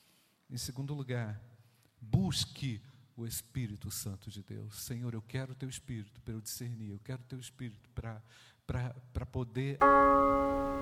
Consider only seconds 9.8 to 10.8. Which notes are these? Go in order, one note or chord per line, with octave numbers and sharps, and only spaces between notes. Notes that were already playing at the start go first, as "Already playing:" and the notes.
C#4 G#4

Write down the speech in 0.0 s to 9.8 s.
Em segundo lugar, busque o Espírito Santo de Deus. Senhor, eu quero o teu Espírito para eu discernir, eu quero o teu Espírito para poder